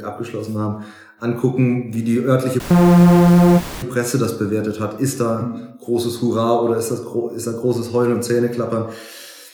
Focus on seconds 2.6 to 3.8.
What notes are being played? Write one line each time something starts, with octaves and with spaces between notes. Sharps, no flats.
F3